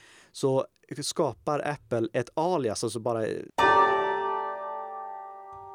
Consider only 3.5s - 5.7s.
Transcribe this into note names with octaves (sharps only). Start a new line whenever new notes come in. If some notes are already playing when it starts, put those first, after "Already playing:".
A3 G4 D5 A#5 D6